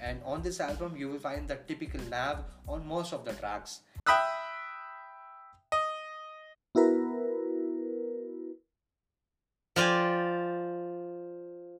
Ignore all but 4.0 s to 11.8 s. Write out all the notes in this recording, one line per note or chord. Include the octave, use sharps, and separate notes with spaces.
E5 G5 B5 D#6 E6 F#6
D#5
B3 E4 F#4 A#4 B4
F3 F4 D5 G5 G#5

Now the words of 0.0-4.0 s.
And on this album, you will find the typical nav on most of the tracks.